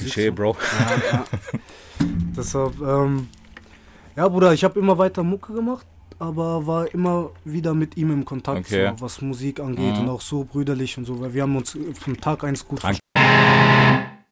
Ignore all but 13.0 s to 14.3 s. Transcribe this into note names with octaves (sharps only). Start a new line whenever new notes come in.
C3 G#3